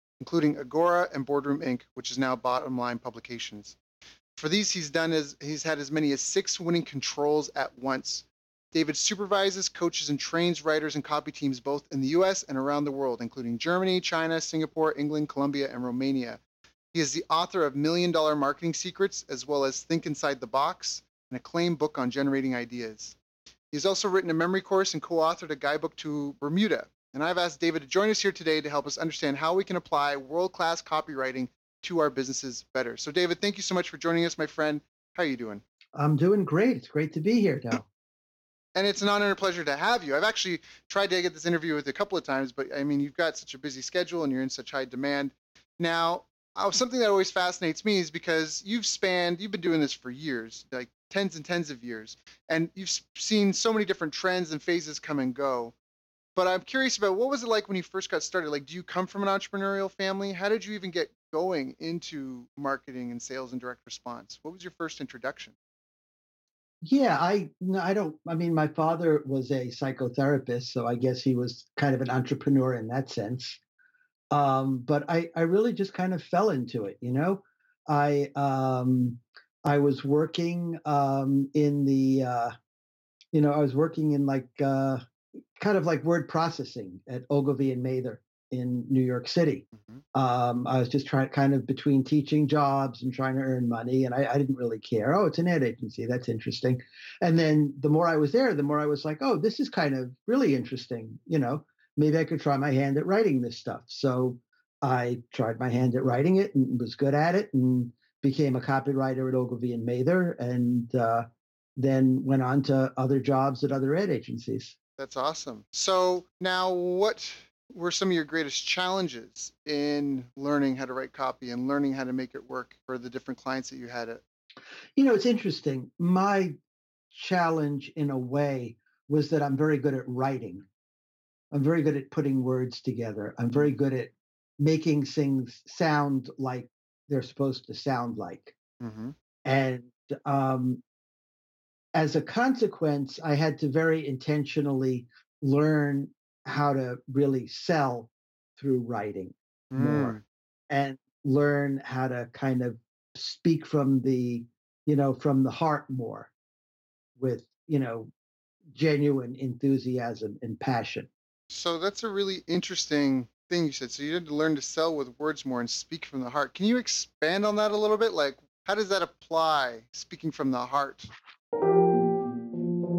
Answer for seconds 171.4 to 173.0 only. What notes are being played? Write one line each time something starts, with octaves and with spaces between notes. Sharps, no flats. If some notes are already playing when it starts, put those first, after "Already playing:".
A#4
F3 G4
A#2
A#2
F3
F3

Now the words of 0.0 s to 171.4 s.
including Agora and Boardroom Inc., which is now Bottom Line Publications. For these, he's done as he's had as many as six winning controls at once, David supervises, coaches, and trains writers and copy teams both in the US and around the world, including Germany, China, Singapore, England, Colombia, and Romania. He is the author of Million Dollar Marketing Secrets, as well as Think Inside the Box, an acclaimed book on generating ideas. He's also written a memory course and co authored a guidebook to Bermuda. And I've asked David to join us here today to help us understand how we can apply world class copywriting to our businesses better. So, David, thank you so much for joining us, my friend. How are you doing? I'm doing great. It's great to be here, Dal and it's an honor and a pleasure to have you. I've actually tried to get this interview with you a couple of times, but I mean, you've got such a busy schedule and you're in such high demand. Now, uh, something that always fascinates me is because you've spanned, you've been doing this for years, like tens and tens of years, and you've seen so many different trends and phases come and go. But I'm curious about what was it like when you first got started? Like, do you come from an entrepreneurial family? How did you even get going into marketing and sales and direct response? What was your first introduction? Yeah, I I don't. I mean, my father was a psychotherapist, so I guess he was kind of an entrepreneur in that sense. Um, but I I really just kind of fell into it. You know, I um, I was working um, in the uh, you know I was working in like uh, kind of like word processing at Ogilvy and Mather, in New York City. Mm-hmm. Um, I was just trying, kind of between teaching jobs and trying to earn money, and I, I, didn't really care. Oh, it's an ad agency. That's interesting. And then the more I was there, the more I was like, oh, this is kind of really interesting. You know, maybe I could try my hand at writing this stuff. So I tried my hand at writing it and was good at it, and became a copywriter at Ogilvy and Mather, and uh, then went on to other jobs at other ad agencies. That's awesome. So now, what were some of your greatest challenges in learning how to write copy and learning how to make it work for the different clients that you had it? You know, it's interesting. My challenge in a way was that I'm very good at writing. I'm very good at putting words together. I'm very good at making things sound like they're supposed to sound like. Mm-hmm. And um, as a consequence, I had to very intentionally learn how to really sell through writing mm. more and learn how to kind of speak from the you know from the heart more with you know genuine enthusiasm and passion. So that's a really interesting thing you said. So you had to learn to sell with words more and speak from the heart. Can you expand on that a little bit? Like how does that apply speaking from the heart